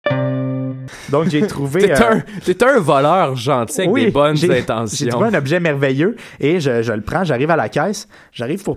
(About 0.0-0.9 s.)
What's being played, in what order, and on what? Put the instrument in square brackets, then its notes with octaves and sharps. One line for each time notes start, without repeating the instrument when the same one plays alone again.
[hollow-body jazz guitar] C3 D5